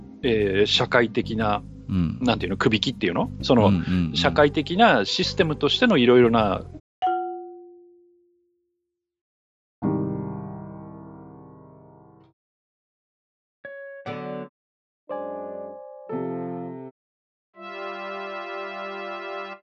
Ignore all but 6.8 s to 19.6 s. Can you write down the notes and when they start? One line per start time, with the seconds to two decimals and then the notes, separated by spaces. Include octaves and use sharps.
7.02 F4 F#5
9.82 C2 G#2 D#3 G3
13.65 C#5
14.06 D3 F#3 B3 D5 F#5
15.09 F#2 G#3 D4 C5 D5 G#5
16.09 C3 F3 A4
17.56 G3 F4 E5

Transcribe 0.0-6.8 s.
えー、社会的な、うん、なんていうの、首引きっていうの？その、社会的なシステムとしてのいろいろな